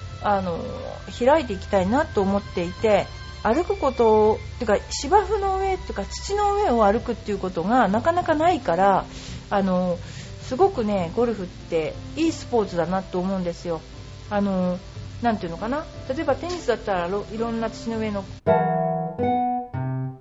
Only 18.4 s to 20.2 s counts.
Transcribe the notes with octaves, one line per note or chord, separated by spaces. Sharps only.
E3 F#3 A#4 E5 F#5 A5
B3 F#5
C3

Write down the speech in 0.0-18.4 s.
あの開いていきたいなと思っていて歩くことっていうか芝生の上っていうか土の上を歩くっていうことがなかなかないからあのすごくねゴルフっていいスポーツだなと思うんですよ。あのなていうのかな？例えばテニスだったらいろんな土の上の